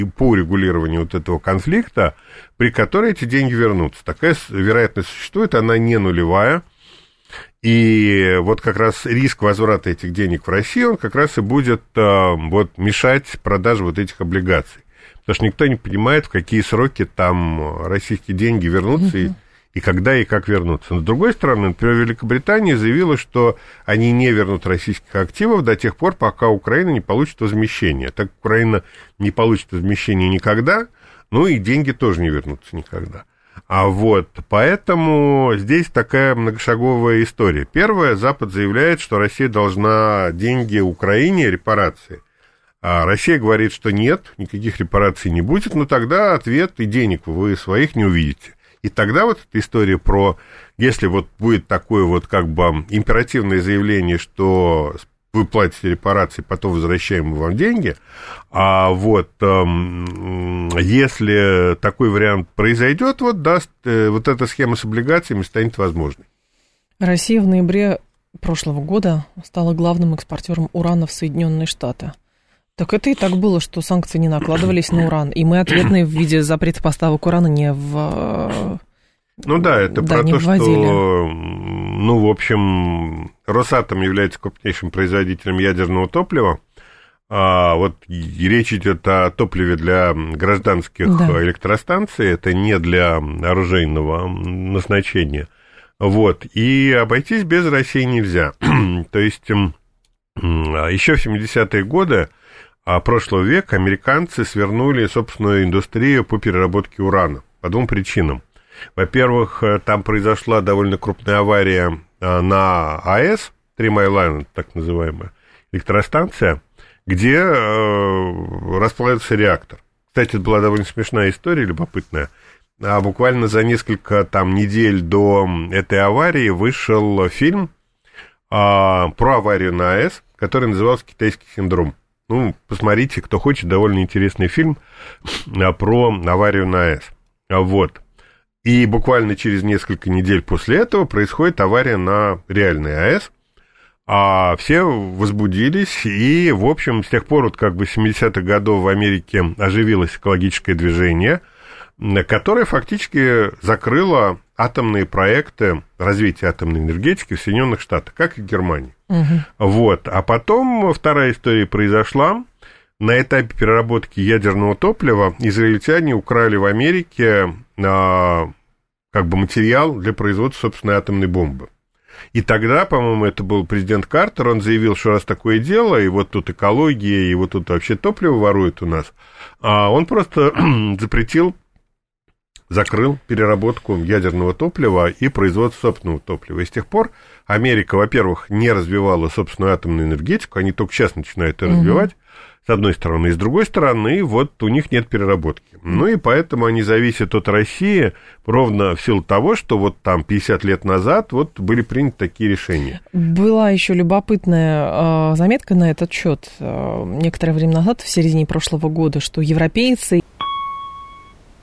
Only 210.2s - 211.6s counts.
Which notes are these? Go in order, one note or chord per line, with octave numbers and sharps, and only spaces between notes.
C#6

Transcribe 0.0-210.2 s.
по регулированию вот этого конфликта, при которой эти деньги вернутся. Такая вероятность существует, она не нулевая. И вот как раз риск возврата этих денег в Россию, он как раз и будет а, вот, мешать продаже вот этих облигаций. Потому что никто не понимает, в какие сроки там российские деньги вернутся, и, и когда и как вернуться. Но, с другой стороны, например, Великобритания заявила, что они не вернут российских активов до тех пор, пока Украина не получит возмещение. Так Украина не получит возмещение никогда, ну и деньги тоже не вернутся никогда. А вот, поэтому здесь такая многошаговая история. Первое, Запад заявляет, что Россия должна деньги Украине, репарации. А Россия говорит, что нет, никаких репараций не будет, но тогда ответ и денег вы своих не увидите. И тогда вот эта история про, если вот будет такое вот как бы императивное заявление, что вы платите репарации, потом возвращаем вам деньги. А вот эм, если такой вариант произойдет, вот даст, э, вот эта схема с облигациями станет возможной. Россия в ноябре прошлого года стала главным экспортером урана в Соединенные Штаты. Так это и так было, что санкции не накладывались на уран, и мы ответные в виде запрета поставок урана не в... Ну да, это да, про то, вводили. что, ну, в общем, Росатом является крупнейшим производителем ядерного топлива. А вот речь идет о топливе для гражданских да. электростанций, это не для оружейного назначения. Вот, и обойтись без России нельзя. То есть еще в 70-е годы а прошлого века американцы свернули собственную индустрию по переработке урана по двум причинам. Во-первых, э, там произошла довольно крупная авария э, на АЭС, Три Mile так называемая, электростанция, где э, расплавился реактор. Кстати, это была довольно смешная история, любопытная. А буквально за несколько там недель до этой аварии вышел фильм а, про аварию на АЭС, который назывался «Китайский синдром». Ну, посмотрите, кто хочет, довольно интересный фильм а, про аварию на АЭС. А вот. И буквально через несколько недель после этого происходит авария на реальной АЭС. А все возбудились, и, в общем, с тех пор, вот как бы 70-х годов в Америке оживилось экологическое движение, которое фактически закрыло атомные проекты развития атомной энергетики в Соединенных Штатах, как и в Германии. Угу. Вот. А потом вторая история произошла. На этапе переработки ядерного топлива израильтяне украли в Америке а, как бы материал для производства собственной атомной бомбы. И тогда, по-моему, это был президент Картер, он заявил, что раз такое дело, и вот тут экология, и вот тут вообще топливо воруют у нас, а он просто запретил закрыл переработку ядерного топлива и производство собственного топлива. И с тех пор Америка, во-первых, не развивала собственную атомную энергетику, они только сейчас начинают ее угу. развивать, с одной стороны. И с другой стороны, вот у них нет переработки. Ну и поэтому они зависят от России ровно в силу того, что вот там 50 лет назад вот были приняты такие решения. Была еще любопытная э, заметка на этот счет э, некоторое время назад, в середине прошлого года, что европейцы